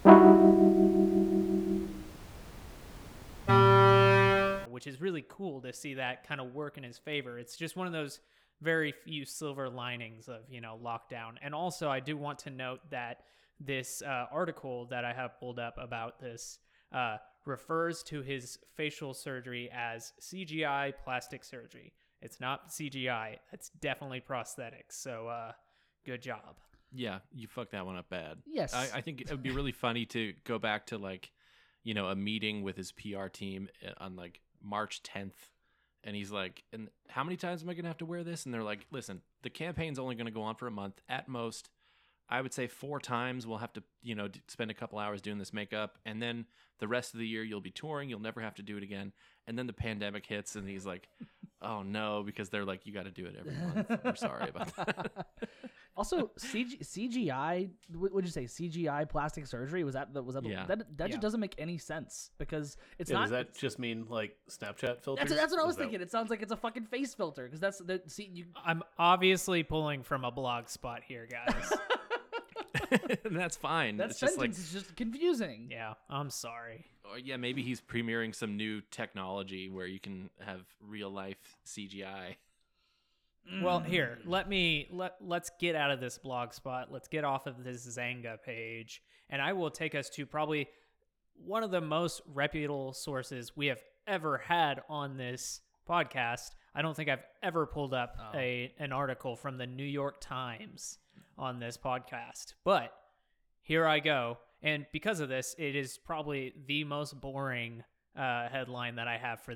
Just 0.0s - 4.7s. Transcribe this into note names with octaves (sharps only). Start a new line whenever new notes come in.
G3 D#4 E4 F#4
A#2 G3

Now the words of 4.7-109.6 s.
which is really cool to see that kind of work in his favor. It's just one of those very few silver linings of, you know, lockdown. And also, I do want to note that this uh, article that I have pulled up about this uh, refers to his facial surgery as CGI plastic surgery. It's not CGI. It's definitely prosthetics. So, uh, good job. Yeah, you fucked that one up bad. Yes. I, I think it would be really funny to go back to like, you know, a meeting with his PR team uh, on like March 10th. And he's like, and how many times am I going to have to wear this? And they're like, listen, the campaign's only going to go on for a month at most. I would say four times we'll have to, you know, spend a couple hours doing this makeup. And then the rest of the year you'll be touring. You'll never have to do it again. And then the pandemic hits and he's like, oh no, because they're like, you got to do it every month. We're sorry about that. Also, CG, CGI. What would you say? CGI plastic surgery was that? the- Was that? the- Yeah. That that Yeah. just doesn't make any sense because it's Yeah, not. does that just mean like Snapchat filters? that's, that's what I Is was that- thinking. It sounds like it's a fucking face filter because that's the see you. I'm obviously pulling from a blog spot here, guys. and that's fine. That it's just sentence like, is just confusing. yeah, I'm sorry. or yeah, maybe he's premiering some new technology where you can have real life CGI. Well, mm. here, let me let let's get out of this blog spot. Let's get off of this Xanga page, and I will take us to probably one of the most reputable sources we have ever had on this podcast. I don't think I've ever pulled up a an article from the New York Times on this podcast, but here I go. And because of this, it is probably the most boring uh, headline that I have for